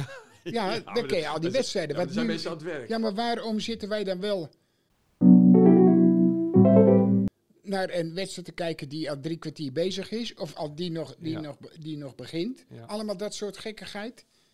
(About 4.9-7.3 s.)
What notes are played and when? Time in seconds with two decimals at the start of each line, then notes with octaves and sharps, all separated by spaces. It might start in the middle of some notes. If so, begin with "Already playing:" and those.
5.21 C3 F#3 B3 D4
5.54 F#4 A4
5.65 E4 G4
5.77 F#4
5.87 E4
6.54 A2 G3 C4 F#4
6.65 C5 E5
6.76 A4 C5
6.87 G4 B4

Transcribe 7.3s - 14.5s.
naar een wedstrijd te kijken die al drie kwartier bezig is? Of al die nog, die Ja. nog, die nog begint? Ja. Allemaal dat soort gekkigheid.